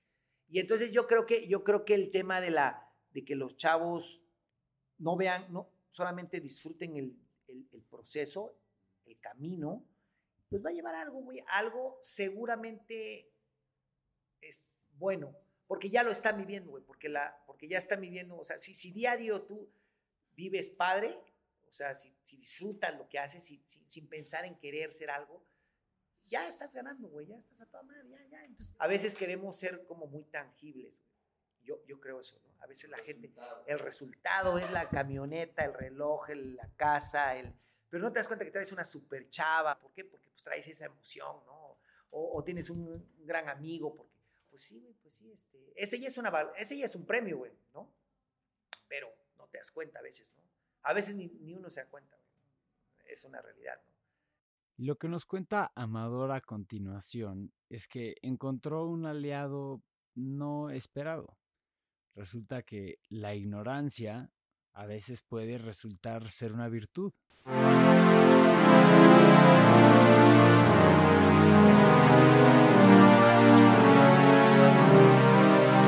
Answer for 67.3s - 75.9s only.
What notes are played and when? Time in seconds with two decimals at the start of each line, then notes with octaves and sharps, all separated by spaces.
67.45 C3 F3 A3
68.48 D3 F3 G#3 C4 E4
69.51 A#2 F3 A3 D4
70.55 F#2 D#3 G#3
71.59 C3 D#3 G#3 B3
72.62 A#2 G3 A#3 D4
73.65 C#3 F#3 A3 C#4
74.68 C3 D#3 G3